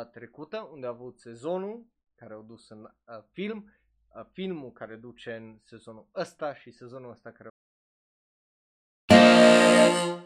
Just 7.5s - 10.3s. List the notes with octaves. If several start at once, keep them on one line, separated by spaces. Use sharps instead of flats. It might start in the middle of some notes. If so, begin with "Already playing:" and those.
F3 A#3 D4 C5 D#5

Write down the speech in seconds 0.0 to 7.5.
trecută, unde a avut sezonul care au dus în uh, film, uh, filmul care duce în sezonul ăsta și sezonul ăsta care